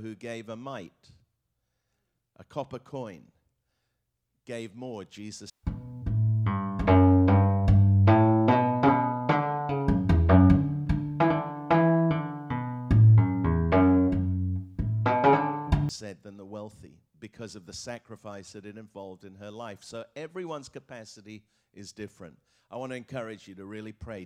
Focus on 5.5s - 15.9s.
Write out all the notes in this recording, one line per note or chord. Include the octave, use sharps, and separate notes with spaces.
B2
A2
G2
E2
F#2
G2
G2
A2
B2
C#3
B2
D3
C#3
F#2
E2
F#2
D3
D3
E3
D3
E3
D3
B2
A2
F#2
E2
F#2
F#2
A2
B2
C#3
D3
D3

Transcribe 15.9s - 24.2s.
said, than the wealthy because of the sacrifice that it involved in her life. So everyone's capacity is different. I want to encourage you to really pray.